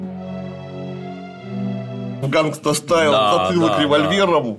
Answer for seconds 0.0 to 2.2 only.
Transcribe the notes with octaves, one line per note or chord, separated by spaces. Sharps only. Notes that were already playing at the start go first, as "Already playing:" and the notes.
Already playing: F#2 C#3 F#3
E5
E5
F5
B2 G3 E5